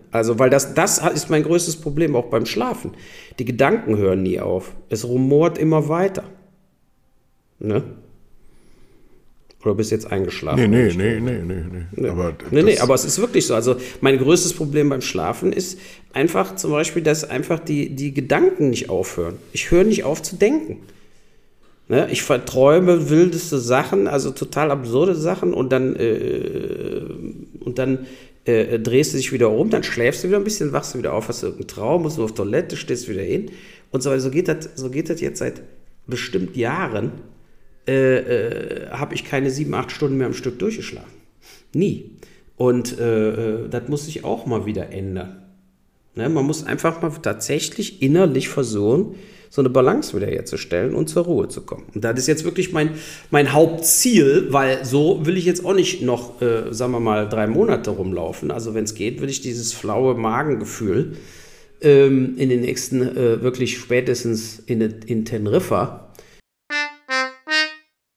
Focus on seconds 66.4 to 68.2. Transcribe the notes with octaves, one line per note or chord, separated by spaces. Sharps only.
D4
C4
D#4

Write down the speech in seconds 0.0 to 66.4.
Also, weil das, das ist mein größtes Problem auch beim Schlafen. Die Gedanken hören nie auf. Es rumort immer weiter. Ne? Oder bist du jetzt eingeschlafen? Nee, nee, nee, nee, nee, nee. Aber, nee, nee, aber es ist wirklich so. Also mein größtes Problem beim Schlafen ist einfach zum Beispiel, dass einfach die, die Gedanken nicht aufhören. Ich höre nicht auf zu denken. Ne? Ich verträume wildeste Sachen, also total absurde Sachen und dann, äh, und dann äh, drehst du dich wieder um, dann schläfst du wieder ein bisschen, wachst du wieder auf, hast du irgendeinen Traum, musst du auf Toilette, stehst wieder hin und so weiter. So geht das, so geht das jetzt seit bestimmt Jahren äh, äh, habe ich keine sieben, acht Stunden mehr am Stück durchgeschlafen. Nie. Und äh, äh, das muss sich auch mal wieder ändern. Ne? Man muss einfach mal tatsächlich innerlich versuchen, so eine Balance wieder herzustellen und zur Ruhe zu kommen. Und das ist jetzt wirklich mein, mein Hauptziel, weil so will ich jetzt auch nicht noch, äh, sagen wir mal, drei Monate rumlaufen. Also wenn es geht, will ich dieses flaue Magengefühl ähm, in den nächsten, äh, wirklich spätestens in, in Teneriffa,